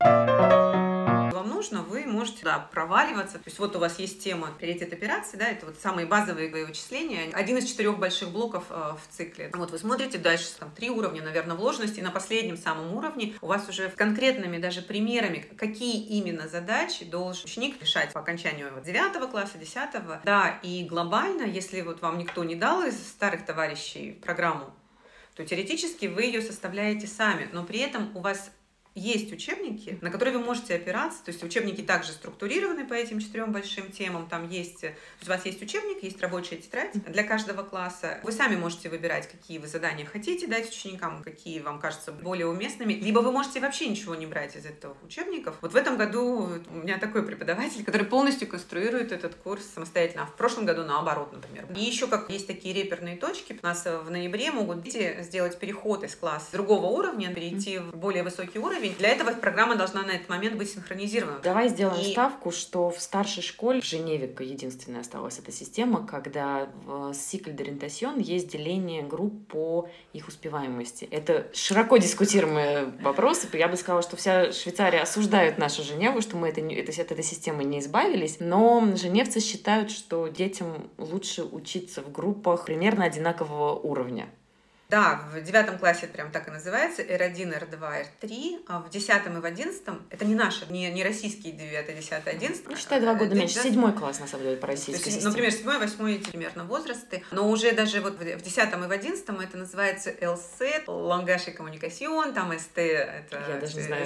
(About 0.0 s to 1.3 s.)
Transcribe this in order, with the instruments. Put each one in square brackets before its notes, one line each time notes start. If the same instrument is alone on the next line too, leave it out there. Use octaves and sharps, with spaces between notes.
[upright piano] F5
A#2 D5 E5
C5 D5
F#3 E5
C#5 D#5
F#3
A#2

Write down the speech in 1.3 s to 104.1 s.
вам нужно, вы можете да, проваливаться. То есть вот у вас есть тема приоритет операции, да, это вот самые базовые вычисления. Один из четырех больших блоков э, в цикле. Вот вы смотрите дальше, там три уровня, наверное, вложенности, и на последнем самом уровне у вас уже конкретными даже примерами, какие именно задачи должен ученик решать по окончанию 9 класса, 10. Да, и глобально, если вот вам никто не дал из старых товарищей программу, то теоретически вы ее составляете сами, но при этом у вас есть учебники, на которые вы можете опираться. То есть учебники также структурированы по этим четырем большим темам. Там есть, у вас есть учебник, есть рабочая тетрадь для каждого класса. Вы сами можете выбирать, какие вы задания хотите дать ученикам, какие вам кажутся более уместными. Либо вы можете вообще ничего не брать из этого учебников. Вот в этом году у меня такой преподаватель, который полностью конструирует этот курс самостоятельно. А в прошлом году наоборот, например. И еще как есть такие реперные точки. У нас в ноябре могут дети сделать переход из класса другого уровня, перейти в более высокий уровень, уровень. Для этого программа должна на этот момент быть синхронизирована. Давай сделаем и... ставку, что в старшей школе в Женеве единственная осталась эта система, когда в Cycle d'Orientation есть деление групп по их успеваемости. Это широко дискутируемый вопрос. Я бы сказала, что вся Швейцария осуждает нашу Женеву, что мы это, это, от этой системы не избавились. Но женевцы считают, что детям лучше учиться в группах примерно одинакового уровня. Да, в девятом классе это прям так и называется, R1, R2, R3, а в десятом и в одиннадцатом, это не наши, не, не российские 9, 10, 11. Ну, считай, два года меньше, седьмой класс, на самом деле, по российской есть, Например, седьмой, восьмой примерно возрасты, но уже даже вот в десятом и в одиннадцатом это называется LSET, Langage и Communication, там ST, это Я даже не знаю.